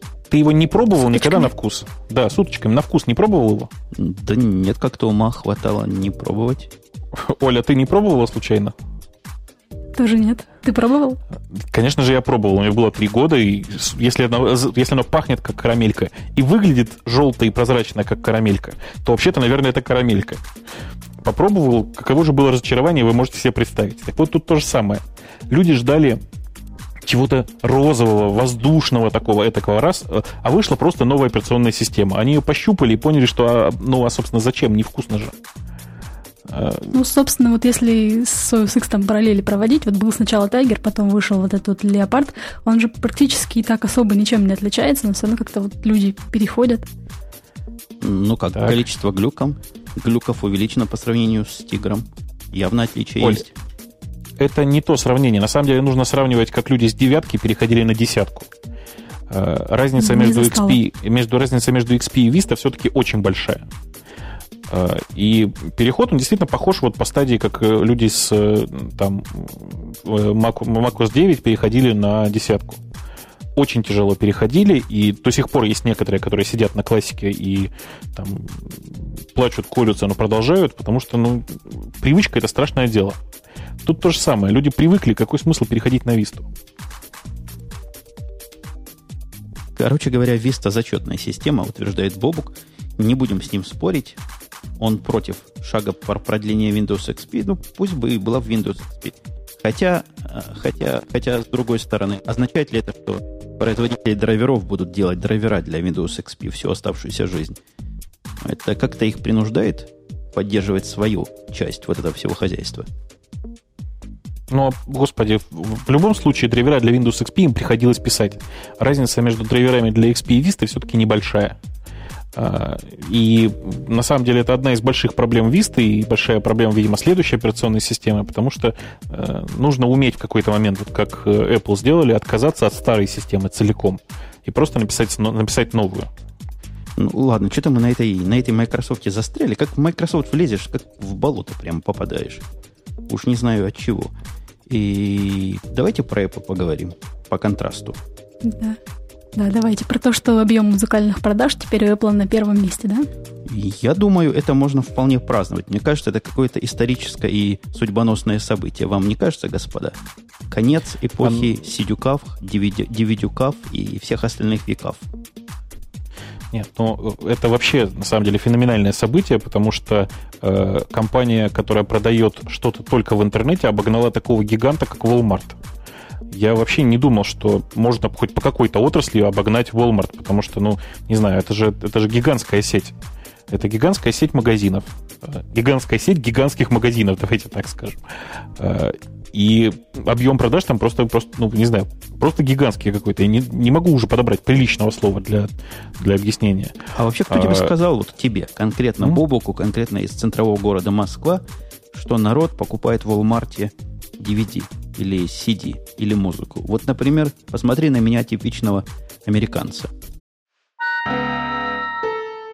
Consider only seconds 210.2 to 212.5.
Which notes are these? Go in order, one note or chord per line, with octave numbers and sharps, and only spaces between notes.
A#5 F#6
C#2 B3 E6
A4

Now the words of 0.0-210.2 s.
Ты его не пробовал Суточками? никогда на вкус? Да, с уточками. На вкус не пробовал его? Да нет, как-то ума хватало не пробовать. Оля, ты не пробовала случайно? Тоже нет. Ты пробовал? Конечно же, я пробовал. У меня было три года, и если оно, если оно пахнет как карамелька и выглядит желто и прозрачно, как карамелька, то вообще-то, наверное, это карамелька. Попробовал, каково же было разочарование, вы можете себе представить. Так вот тут то же самое. Люди ждали чего-то розового, воздушного такого, этакого раз, а вышла просто новая операционная система. Они ее пощупали и поняли, что, а, ну, а, собственно, зачем? Невкусно же. Ну, собственно, вот если с Soyuz X там параллели проводить, вот был сначала Тайгер, потом вышел вот этот вот Леопард, он же практически так особо ничем не отличается, но все равно как-то вот люди переходят. Ну как, так. количество глюком, глюков увеличено по сравнению с Тигром. Явно отличие Оль, есть. Это не то сравнение. На самом деле нужно сравнивать, как люди с девятки переходили на десятку. Э, разница между XP, между, разница между XP и Vista все-таки очень большая. Э, и переход, он действительно похож вот по стадии, как э, люди с там, Mac, macOS 9 переходили на десятку. Очень тяжело переходили, и до сих пор есть некоторые, которые сидят на классике и там плачут, колются, но продолжают, потому что ну, привычка это страшное дело. Тут то же самое. Люди привыкли, какой смысл переходить на Висту? Короче говоря, Vista зачетная система, утверждает Бобук. Не будем с ним спорить. Он против шага по продлению Windows XP. Ну, пусть бы и была в Windows XP. Хотя, э, хотя, хотя, с другой стороны, означает ли это, что производители драйверов будут делать драйвера для Windows XP всю оставшуюся жизнь? Это как-то их принуждает поддерживать свою часть вот этого всего хозяйства. Но, господи, в любом случае драйвера для Windows XP им приходилось писать. Разница между драйверами для XP и Vista все-таки небольшая. А, и на самом деле это одна из больших проблем Vista и большая проблема, видимо, следующей операционной системы, потому что э, нужно уметь в какой-то момент, вот как э, Apple сделали, отказаться от старой системы целиком и просто написать, написать новую. Ну ладно, что-то мы на этой, на этой Microsoft застряли. Как в Microsoft влезешь, как в болото прямо попадаешь. Уж не знаю от чего. И давайте про Apple поговорим по контрасту. Да. Да, давайте про то, что объем музыкальных продаж теперь у Apple на первом месте, да? Я думаю, это можно вполне праздновать. Мне кажется, это какое-то историческое и судьбоносное событие. Вам не кажется, господа? Конец эпохи Он... сидюкав, дивидюкав и всех остальных веков. Нет, ну это вообще на самом деле феноменальное событие, потому что э, компания, которая продает что-то только в интернете, обогнала такого гиганта, как Walmart. Я вообще не думал, что можно хоть по какой-то отрасли обогнать Walmart, потому что, ну, не знаю, это же, это же гигантская сеть. Это гигантская сеть магазинов. Э, гигантская сеть гигантских магазинов, давайте так скажем. И объем продаж там просто, просто ну, не знаю, просто гигантский какой-то. Я не, не могу уже подобрать приличного слова для, для объяснения. А вообще, кто а, тебе сказал, вот тебе, конкретно ну? Бобуку, конкретно из центрового города Москва, что народ покупает в Walmart DVD или CD или музыку? Вот, например, посмотри на меня типичного американца.